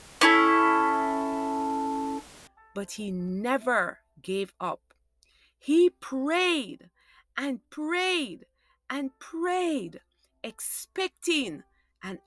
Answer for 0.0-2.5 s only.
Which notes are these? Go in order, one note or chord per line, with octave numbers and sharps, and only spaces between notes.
C#4 E4 A4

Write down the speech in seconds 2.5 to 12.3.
but he never gave up. He prayed and prayed and prayed, expecting an